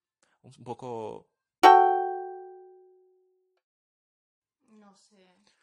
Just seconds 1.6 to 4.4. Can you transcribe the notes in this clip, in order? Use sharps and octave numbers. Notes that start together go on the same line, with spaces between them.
F#4 A4 G5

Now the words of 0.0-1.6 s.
un poco...